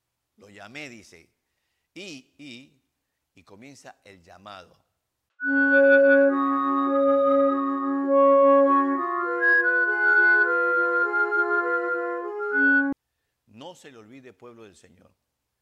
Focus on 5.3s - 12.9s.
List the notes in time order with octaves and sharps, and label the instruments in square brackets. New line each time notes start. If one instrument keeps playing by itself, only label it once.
[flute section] C#4 F#6
C#5
C#4
F#4 D#6
C#4
C#5
C#4
F#4
C#4
C#5 C#6
C#4
F#4
F4 D#6
F6
B4
G#6
F4
F#6
G#4 F#6
F6
F4 F#6
B4 F6
F4
G#4
F4
B4
F4
G#4
F6
C#4 F#6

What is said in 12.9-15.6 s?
No se le olvide pueblo del Señor.